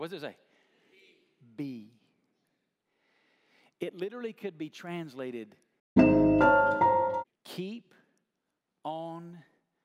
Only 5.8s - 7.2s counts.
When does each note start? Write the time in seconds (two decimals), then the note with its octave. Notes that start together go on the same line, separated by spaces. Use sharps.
5.96 G#1 G#3 D#4 C5 E5 E7
6.41 C5 C#5 A5 F6
6.81 C5 A#5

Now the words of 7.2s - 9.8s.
Keep on